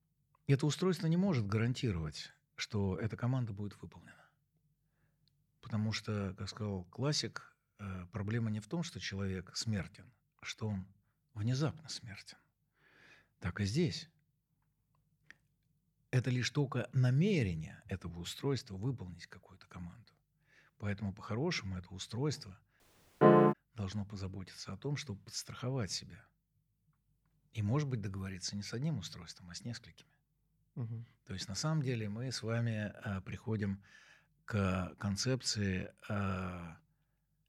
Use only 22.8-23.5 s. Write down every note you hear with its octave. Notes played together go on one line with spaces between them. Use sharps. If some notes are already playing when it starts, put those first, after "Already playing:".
D3 F3 G#3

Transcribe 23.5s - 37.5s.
должно позаботиться о том, чтобы подстраховать себя. И, может быть, договориться не с одним устройством, а с несколькими. Угу. То есть на самом деле мы с вами а, приходим к концепции а,